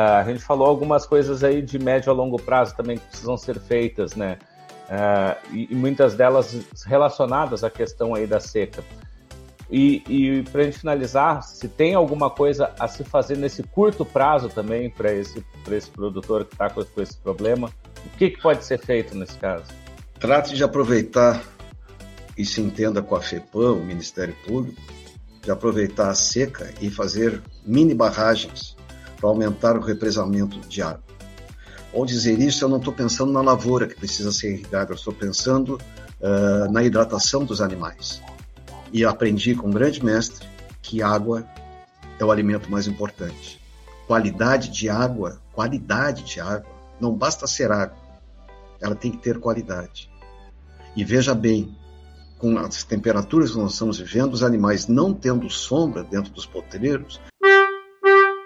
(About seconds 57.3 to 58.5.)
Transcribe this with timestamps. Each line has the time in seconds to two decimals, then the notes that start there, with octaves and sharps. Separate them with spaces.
57.43 G4
58.05 G4